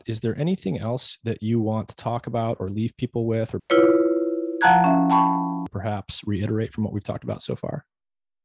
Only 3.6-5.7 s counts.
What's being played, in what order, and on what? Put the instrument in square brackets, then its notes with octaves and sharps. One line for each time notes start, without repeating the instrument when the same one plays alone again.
[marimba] E4 F4 B4 C#5
F3 F#5 A5 A#5 F#6 G#6
C#4 E5
G5 A5 B5 C#6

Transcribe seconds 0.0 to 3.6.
Is there anything else that you want to talk about or leave people with, or